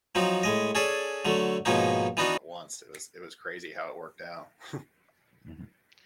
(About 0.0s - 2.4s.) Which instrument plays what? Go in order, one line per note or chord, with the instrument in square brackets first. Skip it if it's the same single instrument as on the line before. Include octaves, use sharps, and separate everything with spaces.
[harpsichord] F3 F#3 C4 D#4
A2 G#3 D#5
C#4 G#4 A4 D5
D3 F#3 A3
G#2 B2 F3 A#3 C#4 D#4
E3 B3 D4 D#4 F#4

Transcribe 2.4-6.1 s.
at once. It was it was crazy how it worked out. mm-hmm.